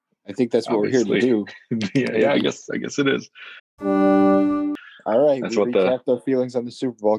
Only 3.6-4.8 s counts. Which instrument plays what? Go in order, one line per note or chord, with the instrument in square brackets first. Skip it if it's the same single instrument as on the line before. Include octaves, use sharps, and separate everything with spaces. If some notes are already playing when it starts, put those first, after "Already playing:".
[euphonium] G3 [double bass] D4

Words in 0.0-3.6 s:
I think that's what we're here to do. yeah, yeah, I guess I guess it is.